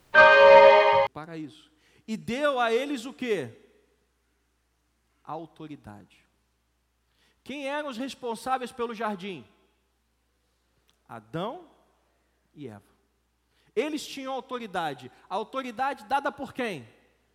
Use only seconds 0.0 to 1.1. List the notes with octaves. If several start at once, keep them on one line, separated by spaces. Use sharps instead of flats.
G#4 C#5 D#5 A#5 C6 D6 D#6 G6